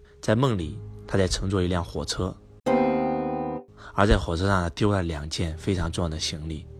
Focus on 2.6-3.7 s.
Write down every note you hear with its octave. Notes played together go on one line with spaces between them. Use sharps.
D#2 B3 C4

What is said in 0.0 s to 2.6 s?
在梦里，她在乘坐一辆火车，